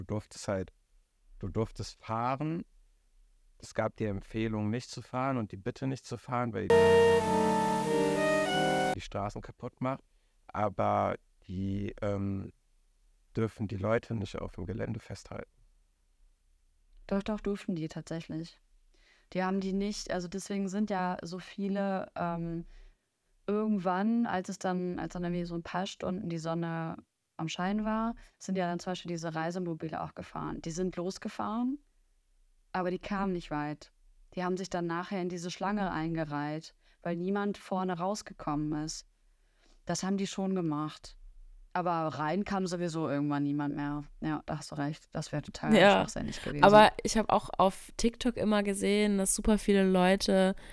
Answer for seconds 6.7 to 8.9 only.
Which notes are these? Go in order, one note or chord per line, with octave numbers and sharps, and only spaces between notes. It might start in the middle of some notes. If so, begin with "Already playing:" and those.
Already playing: F#2 D#3 A3 A#4
D3 F#3 A3 D#4 A4
D#3 G3 D4 A#4
D#5
D#3 G3 C4 F#5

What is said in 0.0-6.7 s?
durftest halt, du durftest fahren. Es gab die Empfehlung, nicht zu fahren und die Bitte nicht zu fahren, weil ihr